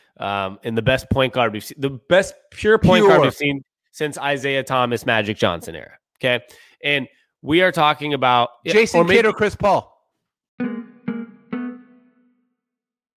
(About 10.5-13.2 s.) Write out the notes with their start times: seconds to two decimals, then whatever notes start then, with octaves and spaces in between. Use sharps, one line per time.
10.60 B3
10.64 G#3 A#3
11.08 G#3 A#3
11.53 A3 B3